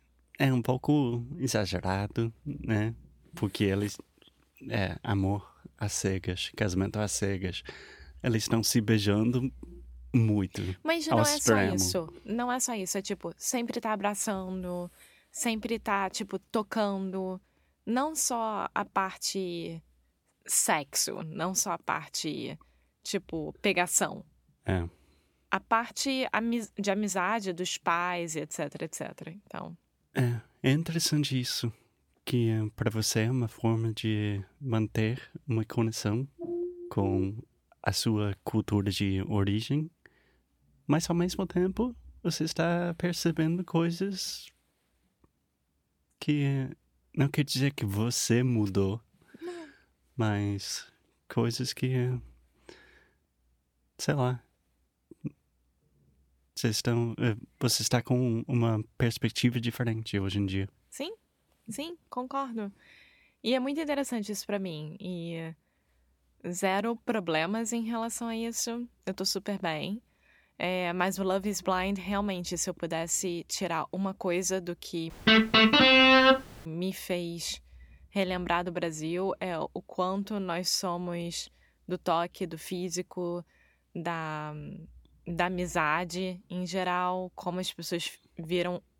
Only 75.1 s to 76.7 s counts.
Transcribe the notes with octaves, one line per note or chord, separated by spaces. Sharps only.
A3
A3
D4
C4